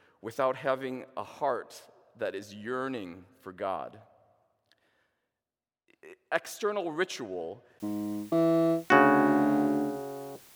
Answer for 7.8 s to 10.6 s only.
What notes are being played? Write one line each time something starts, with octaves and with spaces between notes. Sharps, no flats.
G#2
E3
D2 C#3 F#4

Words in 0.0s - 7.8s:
without having a heart that is yearning for God. External ritual